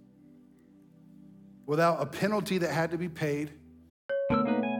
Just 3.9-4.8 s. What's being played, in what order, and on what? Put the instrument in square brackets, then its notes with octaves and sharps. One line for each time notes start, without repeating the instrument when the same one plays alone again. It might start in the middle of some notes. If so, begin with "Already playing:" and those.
[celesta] C#5
[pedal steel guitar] D3 A#4 E6 [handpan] A3 B3
[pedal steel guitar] A#3 D#4 B4
G#5